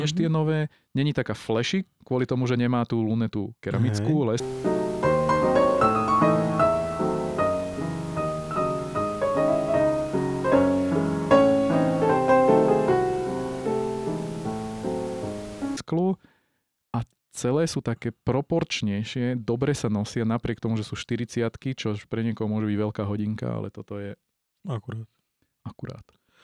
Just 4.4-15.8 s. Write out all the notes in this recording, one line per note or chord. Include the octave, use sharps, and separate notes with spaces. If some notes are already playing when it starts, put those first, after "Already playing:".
Already playing: C3
F#3 A3 D#4
D#2 C5 C6
C5 C6
D#3 F#3 C4 D#4
C#5 C#6
A2 E6
D#6
C#6
E3 A3 D#4 D#5 D#6
E2 E5 E6
D#3 F#3 A3 C4
F#2 D#5 D#6
C#3 E3
D#2 D#5 D#6
E6
C#3 F#3 D#5 D#6
G#2 D#5 D#6
C#5 C#6
D#3 G#3 C#4 D#5
E4 E5
E5
C#2 D#4 D#5
C#3 F#3
C5
F#2 C#4 C#5
E3 G#3
A2 C#4 C#5
E3 C4 D#4
A4
C3 C4 C5
C4 C5
D#3 F#3 A3 A4
G#4
C2 F#4
C3 F#3 C4
C3 A3 A4
E3 G#3 D#4
A2
F#3 A3 C4
G#2
C#4